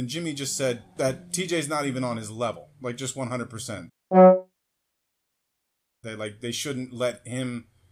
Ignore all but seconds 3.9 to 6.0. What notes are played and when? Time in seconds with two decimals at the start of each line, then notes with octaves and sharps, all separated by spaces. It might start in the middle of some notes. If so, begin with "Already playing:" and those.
4.12 F#3